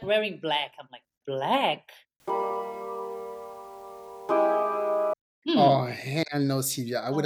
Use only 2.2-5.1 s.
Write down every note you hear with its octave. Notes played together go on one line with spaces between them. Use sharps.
G3 A#3 B5
G#3 E4 G4 G5